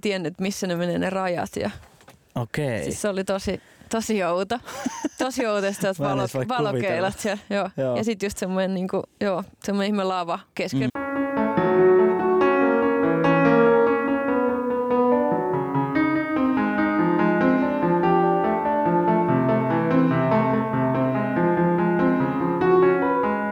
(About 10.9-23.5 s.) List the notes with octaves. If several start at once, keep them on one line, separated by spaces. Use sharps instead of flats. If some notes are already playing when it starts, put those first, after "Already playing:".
C#4
C#4
A3
F#3
F#4
A3
F#4
C#4
A#3
C#4
E3
C#4
A#3
C#4
C#4
C#4
B3
B3
B3
B3
D4
F#3
C#3
C#3
D#4
D#4
C4
G#3
D#4
F3
G#3
C4
D4
F3
G4
D4
A3
D4
F3
A3
C3
A3
E3
C4
C3
A3
A3
C3
C4
G#3
F3
F3
G#3
C4
C#3
F3
F#4
C#4
B4
G#3